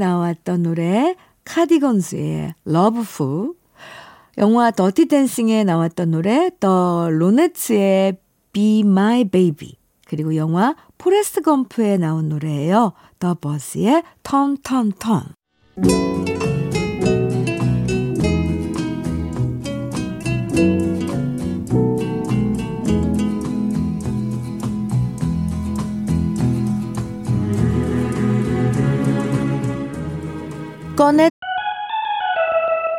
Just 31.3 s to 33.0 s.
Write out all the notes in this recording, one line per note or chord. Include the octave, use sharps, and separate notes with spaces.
F#5
G#5
A5
G#5
F#5
E5
E5
E5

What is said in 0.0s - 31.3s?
나왔던 노래 Cardigans의 Lovefool 영화 Dirty Dancing에 나왔던 노래 The Ronettes의 Be My Baby 그리고 영화 Forrest Gump에 나온 노래예요. The Byrds의 Turn Turn Turn. 꺼내